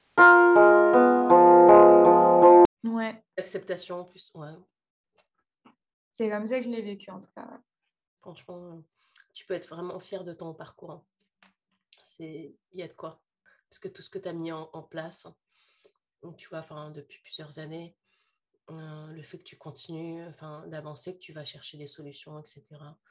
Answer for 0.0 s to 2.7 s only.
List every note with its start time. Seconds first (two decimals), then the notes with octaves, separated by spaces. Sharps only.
0.18 F4 A#4
0.56 G#3
0.93 B3
1.30 F3
1.68 G#3
2.05 F3
2.42 F3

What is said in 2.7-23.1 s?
Ouais. Acceptation plus. Ouais. C'est comme ça que je l'ai vécu en tout cas. Franchement, tu peux être vraiment fier de ton parcours. Hein. C'est il y a de quoi. Parce que tout ce que tu as mis en, place, tu vois, enfin depuis plusieurs années, le fait que tu continues, enfin d'avancer, que tu vas chercher des solutions, etc.